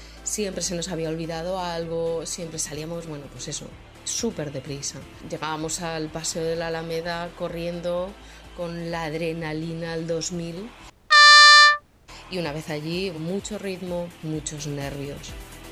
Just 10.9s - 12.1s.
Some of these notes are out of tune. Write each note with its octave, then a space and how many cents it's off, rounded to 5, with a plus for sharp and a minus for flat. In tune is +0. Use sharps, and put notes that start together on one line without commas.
D5 +15